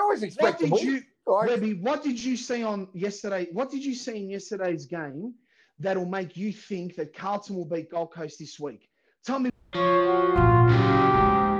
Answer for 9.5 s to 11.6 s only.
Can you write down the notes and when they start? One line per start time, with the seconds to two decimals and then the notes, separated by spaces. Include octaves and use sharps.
9.75 F3 C#5
10.06 F#4
10.36 G#1 A#2 F4
10.69 C#3 F#3 G4
11.14 G#2 A#3 D4